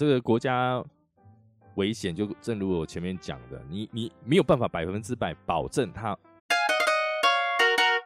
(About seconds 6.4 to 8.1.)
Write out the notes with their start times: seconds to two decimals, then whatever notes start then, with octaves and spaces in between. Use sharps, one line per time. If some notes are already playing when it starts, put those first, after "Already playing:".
6.50 F5 G#5
6.69 D#5 F#5
6.80 F5
6.87 D#5 F#5
7.23 C#5 F5
7.59 F#4 A#4
7.78 F#4 A#4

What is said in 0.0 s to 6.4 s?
这个国家。危险就正如我前面讲的，你你没有办法百分之百保证它